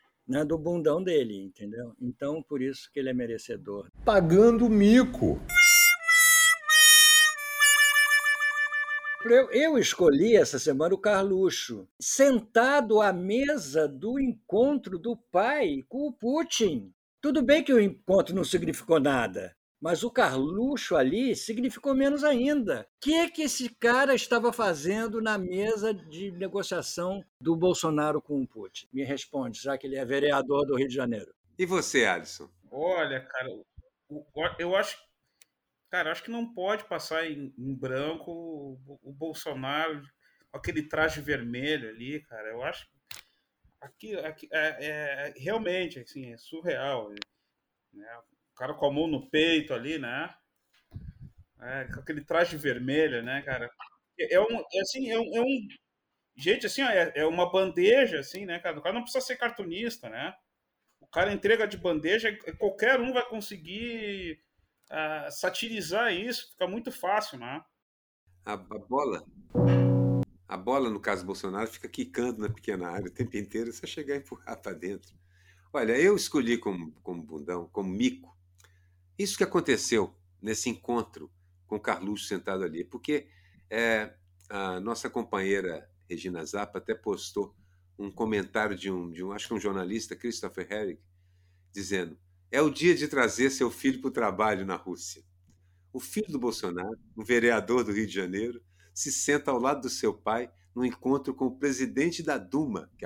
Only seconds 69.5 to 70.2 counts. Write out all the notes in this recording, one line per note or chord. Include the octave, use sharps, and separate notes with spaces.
B2 F#3 C#4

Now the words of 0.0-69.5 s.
né, do bundão dele, entendeu? Então, por isso que ele é merecedor. Pagando mico. Eu, eu escolhi essa semana o Carluxo, sentado à mesa do encontro do pai com o Putin. Tudo bem que o encontro não significou nada, mas o Carluxo ali significou menos ainda. O que, é que esse cara estava fazendo na mesa de negociação do Bolsonaro com o Putin? Me responde, já que ele é vereador do Rio de Janeiro. E você, Alisson? Olha, cara, eu acho Cara, acho que não pode passar em, em branco o, o, Bolsonaro com aquele traje vermelho ali, cara. Eu acho aqui, aqui é, é, realmente assim, é surreal. Né? O cara com a mão no peito ali, né? É, com aquele traje vermelho, né, cara? É, é um, é assim, é um, é um gente assim, é, é uma bandeja, assim, né, cara? O cara não precisa ser cartunista, né? O cara entrega de bandeja, qualquer um vai conseguir uh, satirizar isso, fica muito fácil, né? A, a, bola,